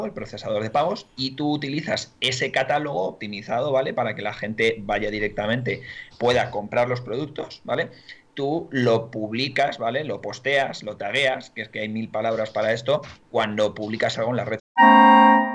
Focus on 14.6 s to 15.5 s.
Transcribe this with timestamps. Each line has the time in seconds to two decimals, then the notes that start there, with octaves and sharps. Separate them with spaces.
14.78 A3 B3 C#4 C5 G5 A#5